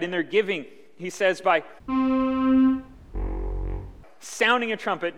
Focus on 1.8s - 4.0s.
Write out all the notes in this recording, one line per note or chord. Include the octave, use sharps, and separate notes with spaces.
C4
F#1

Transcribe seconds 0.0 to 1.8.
In their giving, he says, by